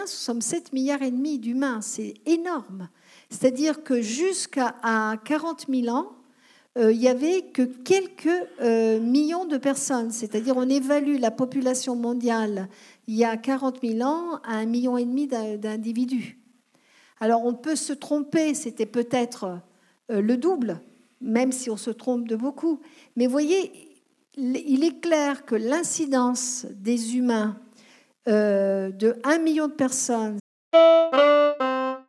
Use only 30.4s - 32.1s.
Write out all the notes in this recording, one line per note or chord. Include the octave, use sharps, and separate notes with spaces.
E4
C4
D4
C4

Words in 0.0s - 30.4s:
nous sommes 7 milliards et demi d'humains, c'est énorme. C'est-à-dire que jusqu'à 40 000 ans, il n'y avait que quelques euh, millions de personnes. C'est-à-dire on évalue la population mondiale il y a 40 000 ans à un million et demi d'individus. Alors on peut se tromper, c'était peut-être euh, le double, même si on se trompe de beaucoup. Mais voyez, il est clair que l'incidence des humains euh, de 1 million de personnes